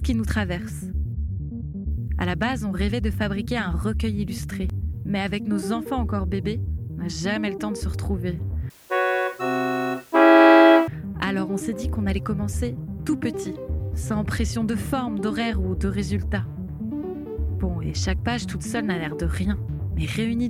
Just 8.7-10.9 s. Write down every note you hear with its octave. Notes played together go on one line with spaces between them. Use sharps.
F#4 B4 C#5
C3 F#4 E6
C#4 E4 G4 G#4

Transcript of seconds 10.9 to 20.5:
Alors on s'est dit qu'on allait commencer tout petit, sans pression de forme, d'horaire ou de résultat. Bon, et chaque page toute seule n'a l'air de rien, mais réunie